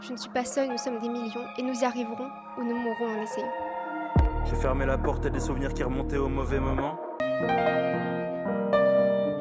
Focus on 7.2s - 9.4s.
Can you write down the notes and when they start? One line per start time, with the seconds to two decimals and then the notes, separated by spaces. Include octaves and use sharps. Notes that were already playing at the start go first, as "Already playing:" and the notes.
Already playing: C3 D#5
7.40 F3 A#3
7.49 G5
7.58 F5
7.66 C3 D#5
7.93 F3 A#3
8.19 C3
8.45 G3 A#3
8.72 C3 D5
8.98 G3 A#3
9.25 D3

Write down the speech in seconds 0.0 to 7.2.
Je ne suis pas seule, nous sommes des millions, et nous y arriverons, ou nous mourrons en essayant. J'ai fermé la porte et des souvenirs qui remontaient au mauvais moment.